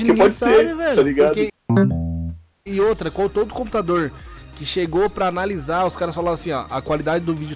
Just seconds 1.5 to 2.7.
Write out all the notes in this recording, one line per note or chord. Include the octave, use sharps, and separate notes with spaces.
A#2
G3
C3
E2